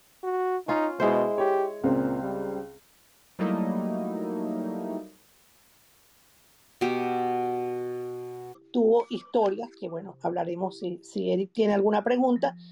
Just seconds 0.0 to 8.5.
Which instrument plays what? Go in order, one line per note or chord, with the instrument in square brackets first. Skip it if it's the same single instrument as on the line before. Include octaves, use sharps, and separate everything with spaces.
[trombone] F#4
[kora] C#4 F4 [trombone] D#4
[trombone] B2 [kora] G#3 E4 C5
[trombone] G4 [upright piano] C#5
[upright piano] C#2 C4 [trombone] A#2
[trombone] G3
[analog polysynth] F#3 G3 A3 A#3 D#4 E4
[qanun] B2 G4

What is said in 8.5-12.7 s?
tuvo historias, que bueno, hablaremos si, Eric tiene alguna pregunta